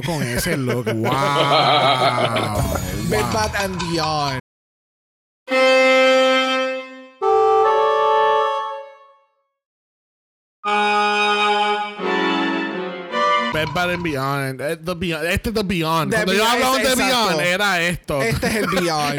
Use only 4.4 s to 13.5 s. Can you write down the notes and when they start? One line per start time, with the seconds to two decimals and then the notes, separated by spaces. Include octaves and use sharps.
5.49 C4 C5
7.22 G4 A4
7.64 A4 C#5 D5
10.66 G#3 D#6
11.99 F#3 G#3 C#4 E4 A#4 A5
12.71 F3 F#3
13.10 A#3 B4 D5 B5 C6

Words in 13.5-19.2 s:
Bad, Bad and Beyond. Eh, the Beyond. Este es The Beyond. The Cuando yo Beyond, hablaba de. Beyond, era esto. Este es el Beyond.